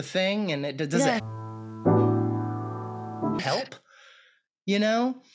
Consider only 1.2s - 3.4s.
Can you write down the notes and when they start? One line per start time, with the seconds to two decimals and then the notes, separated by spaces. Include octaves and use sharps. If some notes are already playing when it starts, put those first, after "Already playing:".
Already playing: A2
1.85 A2 E3 B3 D4 F#4
3.22 D3 A3 E4